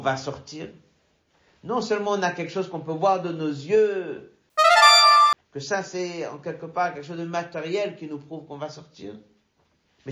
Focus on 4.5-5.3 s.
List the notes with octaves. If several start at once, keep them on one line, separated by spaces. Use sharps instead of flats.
D#5
E5
F5
A5
D6